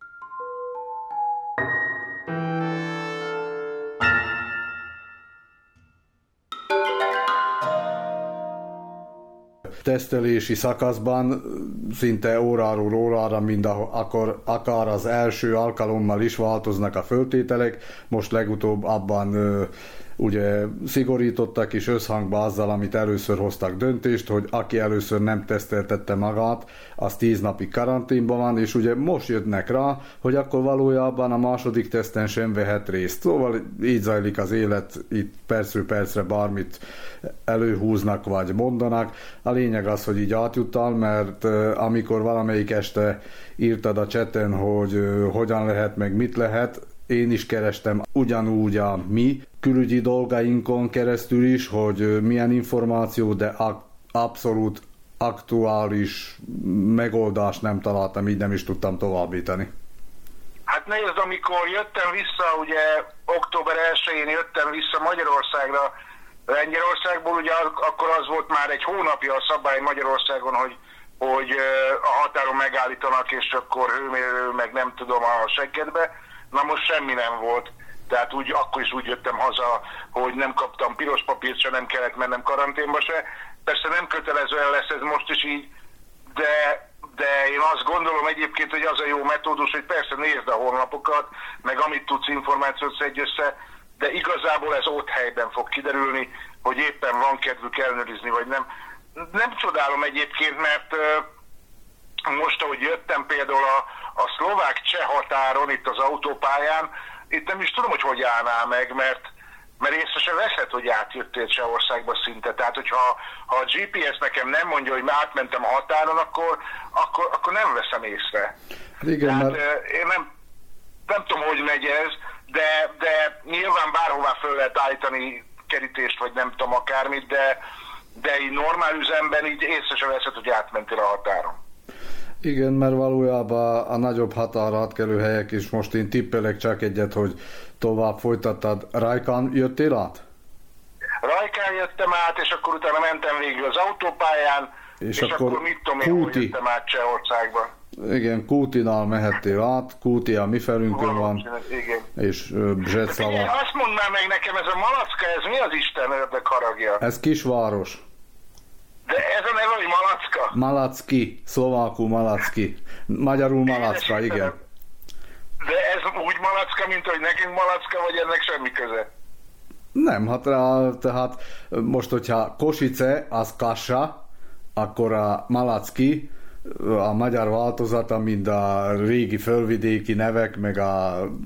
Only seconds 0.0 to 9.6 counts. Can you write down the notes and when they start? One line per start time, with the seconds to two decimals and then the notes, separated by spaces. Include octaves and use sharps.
0.01 F6
0.22 C6
0.40 B4
0.75 A5
1.11 G#5
1.58 A#6
2.28 E3 G5
2.61 D3 A4 C#5
3.20 F5 A#5
4.00 E6 F6 A6 A#6 E7
6.52 E6
6.70 G4 D5 A5 F#6
6.85 B4 C6 C7 G7
7.00 E5 G5 F6 A6
7.11 C6 G6 B6
7.28 C6 D#6 F6 F#6
7.61 F3 A#3 D#4 D#5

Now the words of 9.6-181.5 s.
tesztelési szakaszban szinte óráról órára, mind a, akkor, akár az első alkalommal is változnak a föltételek, most legutóbb abban ugye szigorítottak is összhangba azzal, amit először hoztak döntést, hogy aki először nem teszteltette magát, az tíz napig karanténban van, és ugye most jönnek rá, hogy akkor valójában a második teszten sem vehet részt. Szóval így zajlik az élet, itt percről percre bármit előhúznak vagy mondanak. A lényeg az, hogy így átjuttál, mert amikor valamelyik este írtad a cseten, hogy hogyan lehet, meg mit lehet, én is kerestem ugyanúgy a mi külügyi dolgainkon keresztül is, hogy milyen információ, de abszolút aktuális megoldást nem találtam, így nem is tudtam továbbítani. Hát nézd, amikor jöttem vissza, ugye október 1-én jöttem vissza Magyarországra, Lengyelországból, ugye ak- akkor az volt már egy hónapja a szabály Magyarországon, hogy, hogy a határon megállítanak, és akkor hőmérő, meg nem tudom a seggedbe. Na most semmi nem volt. Tehát úgy, akkor is úgy jöttem haza, hogy nem kaptam piros papírt, se nem kellett mennem karanténba se. Persze nem kötelezően lesz ez most is így, de, de én azt gondolom egyébként, hogy az a jó metódus, hogy persze nézd a honlapokat, meg amit tudsz információt szedj össze, de igazából ez ott helyben fog kiderülni, hogy éppen van kedvük ellenőrizni, vagy nem. Nem csodálom egyébként, mert most, ahogy jöttem például a, a szlovák-cseh határon, itt az autópályán, itt nem is tudom, hogy hogy állnál meg, mert mert észre se veszed, hogy átjöttél országba szinte. Tehát, hogyha ha a GPS nekem nem mondja, hogy már átmentem a határon, akkor, akkor, akkor nem veszem észre. Hát igen, Tehát, mert... én nem, nem tudom, hogy megy ez, de, de nyilván bárhová föl lehet állítani kerítést, vagy nem tudom akármit, de, de egy normál üzemben így észre se veszed, hogy átmentél a határon. Igen, mert valójában a nagyobb határátkelő helyek is most én tippelek csak egyet, hogy tovább folytattad. Rajkán jöttél át? Rajkán jöttem át, és akkor utána mentem végül az autópályán, és, és akkor, akkor mit tudom én, hogy jöttem át Csehországba. Igen, Kútinál mehettél át, Kúti a mi felünkön van, igen. és. Igen, azt mondd már meg nekem, ez a Malacka, ez mi az Isten ördög haragja? Ez kisváros. De ez a neve, hogy Malacka? Malacki, szlovákul Malacki. Magyarul Malacka, igen. De ez úgy Malacka, mint hogy nekünk Malacka, vagy ennek semmi köze? Nem, hát tehát most, hogyha Kosice, az Kassa, akkor a Malacki, a magyar változata, mint a régi fölvidéki nevek, meg a